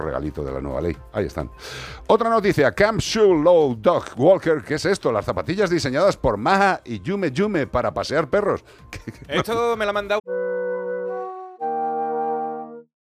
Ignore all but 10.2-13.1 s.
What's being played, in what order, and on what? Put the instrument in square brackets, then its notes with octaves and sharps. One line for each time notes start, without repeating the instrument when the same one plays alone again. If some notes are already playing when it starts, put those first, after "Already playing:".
[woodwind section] F#3 B4
[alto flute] F#4
[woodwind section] D#3 A#3 A#4 [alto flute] G5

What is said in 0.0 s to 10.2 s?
regalito de la nueva ley. Ahí están. Otra noticia, Camp Shoe Low Dog Walker. ¿Qué es esto? Las zapatillas diseñadas por Maha y Yume Yume para pasear perros. Esto me lo ha mandado